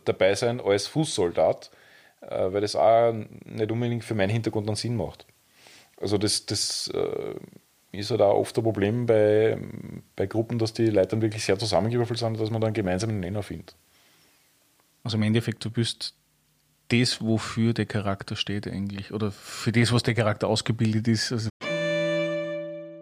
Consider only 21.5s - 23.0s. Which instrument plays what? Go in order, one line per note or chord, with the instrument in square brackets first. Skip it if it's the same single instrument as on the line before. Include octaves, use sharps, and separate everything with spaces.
[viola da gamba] E3 D5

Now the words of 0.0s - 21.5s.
dabei sein als Fußsoldat, äh, weil das auch nicht unbedingt für meinen Hintergrund einen Sinn macht. Also das, das äh, ist halt auch oft ein Problem bei, bei Gruppen, dass die Leute dann wirklich sehr zusammengewürfelt sind, dass man dann gemeinsam einen Nenner findet. Also im Endeffekt, du bist das, wofür der Charakter steht eigentlich, oder für das, was der Charakter ausgebildet ist, also